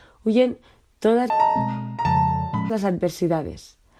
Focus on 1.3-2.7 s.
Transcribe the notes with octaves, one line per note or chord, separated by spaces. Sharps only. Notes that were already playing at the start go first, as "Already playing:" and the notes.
Already playing: D#5 A5
A#5
B2 G#3 C4
A#5
F2 C#3 F3 G#3 A5
A2 F3 G#3 C#4 B5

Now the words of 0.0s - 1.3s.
huyen todas